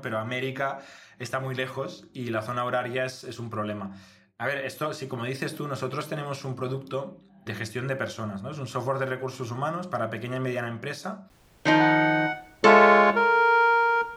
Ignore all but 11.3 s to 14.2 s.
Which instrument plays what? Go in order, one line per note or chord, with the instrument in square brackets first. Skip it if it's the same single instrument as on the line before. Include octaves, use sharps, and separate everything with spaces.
[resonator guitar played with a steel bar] D#3 F3 D#4
[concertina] F#5
[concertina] G#3 F4 C#5 [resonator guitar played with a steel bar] A4 E5
[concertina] A#4